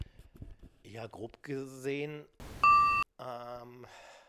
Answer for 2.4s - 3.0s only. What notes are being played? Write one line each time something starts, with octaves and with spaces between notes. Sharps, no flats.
D6